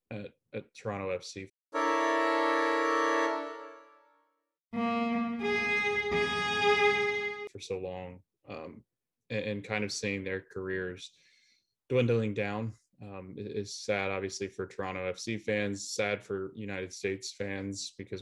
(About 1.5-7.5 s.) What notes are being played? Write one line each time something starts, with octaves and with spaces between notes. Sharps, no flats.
D4 E4 A4 A#4 C#5
A#3
G#4
G#4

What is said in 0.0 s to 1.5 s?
at, at Toronto FC